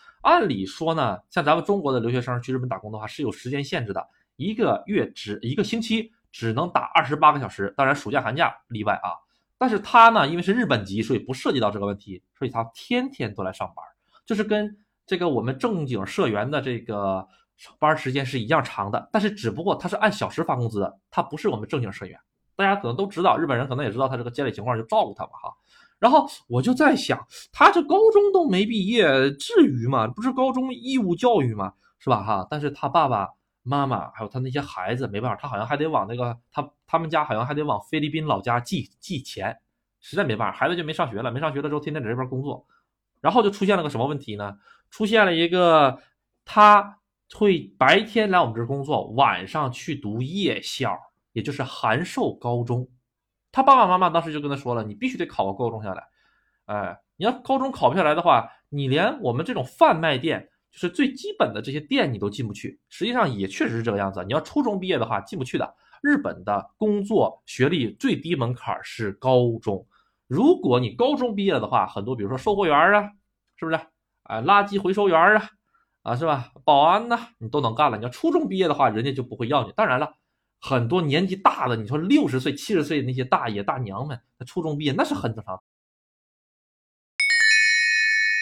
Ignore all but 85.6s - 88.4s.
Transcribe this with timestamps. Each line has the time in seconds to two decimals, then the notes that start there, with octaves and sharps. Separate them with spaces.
87.20 C#7
87.30 A#6
87.40 A6
87.51 D#7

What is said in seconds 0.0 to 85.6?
按理说呢，像咱们中国的留学生去日本打工的话，是有时间限制的，一个月只一个星期只能打二十八个小时，当然暑假寒假例外啊。但是他呢，因为是日本籍，所以不涉及到这个问题，所以他天天都来上班，就是跟这个我们正经社员的这个上班时间是一样长的，但是只不过他是按小时发工资的，他不是我们正经社员。大家可能都知道，日本人可能也知道他这个家里情况，就照顾他嘛哈。然后我就在想，他这高中都没毕业，至于吗？不是高中义务教育吗？是吧？哈，但是他爸爸妈妈还有他那些孩子没办法，他好像还得往那个他他们家好像还得往菲律宾老家寄寄钱，实在没办法，孩子就没上学了。没上学了之后，天天在这边工作，然后就出现了个什么问题呢？出现了一个他会白天来我们这工作，晚上去读夜校，也就是函授高中。他爸爸妈妈当时就跟他说了：“你必须得考个高中下来，哎，你要高中考不下来的话，你连我们这种贩卖店，就是最基本的这些店，你都进不去。实际上也确实是这个样子。你要初中毕业的话，进不去的。日本的工作学历最低门槛是高中，如果你高中毕业的话，很多比如说售货员啊，是不是？哎，垃圾回收员啊，啊，是吧？保安呐，你都能干了。你要初中毕业的话，人家就不会要你。当然了。”很多年纪大的，你说六十岁、七十岁的那些大爷大娘们，初中毕业那是很正常。